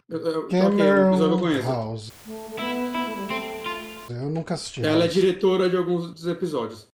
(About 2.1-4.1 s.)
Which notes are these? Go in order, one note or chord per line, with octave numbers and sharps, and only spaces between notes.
A3
A3
B3 E4
B3 E4
A3
G3
A3 C4
F4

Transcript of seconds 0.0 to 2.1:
Eu, é um Cameron episódio que eu conheço. House.